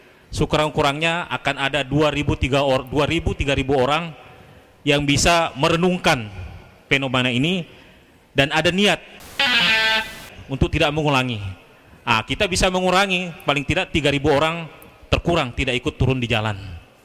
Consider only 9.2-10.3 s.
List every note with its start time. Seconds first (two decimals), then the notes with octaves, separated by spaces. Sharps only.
9.40 C#4
9.47 B3
9.53 A#3
9.60 F3
9.67 A3